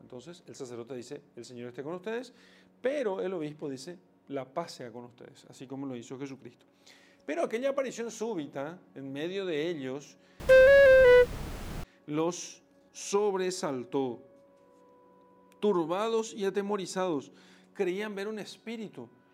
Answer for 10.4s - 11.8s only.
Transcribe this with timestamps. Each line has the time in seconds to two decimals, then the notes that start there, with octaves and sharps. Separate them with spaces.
10.49 C5
10.67 C#5
10.86 C5
11.05 B4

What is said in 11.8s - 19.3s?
los sobresaltó. Turbados y atemorizados, creían ver un espíritu,